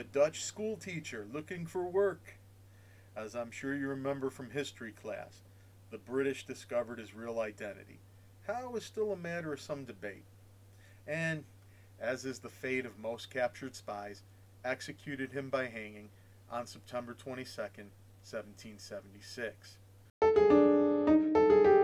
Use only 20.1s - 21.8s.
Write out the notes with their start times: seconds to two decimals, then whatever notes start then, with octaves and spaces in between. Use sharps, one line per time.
20.22 A4
20.36 G#4
20.50 D4
21.07 D#4
21.35 A4
21.50 G#4
21.64 G4